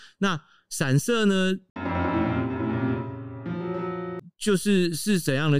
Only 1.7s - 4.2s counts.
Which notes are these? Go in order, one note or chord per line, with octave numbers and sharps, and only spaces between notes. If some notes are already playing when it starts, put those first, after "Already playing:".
F#2
F2
F#2
F2
A2
A#2
C3
F#2
A2
A#2
C3
C#3
F3
F#3
F#3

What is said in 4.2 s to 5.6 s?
就是是怎样的？